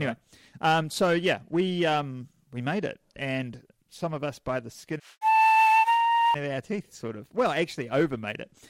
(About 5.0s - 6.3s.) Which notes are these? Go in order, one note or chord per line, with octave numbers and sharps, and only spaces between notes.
A5
A#5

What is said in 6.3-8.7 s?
of our teeth, sort of. Well, actually, over made it.